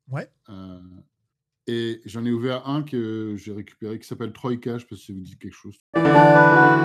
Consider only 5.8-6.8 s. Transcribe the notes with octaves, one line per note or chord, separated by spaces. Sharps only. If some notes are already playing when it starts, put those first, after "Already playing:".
E3 D5
D3
E3 D4
B4
E3 F#4
D3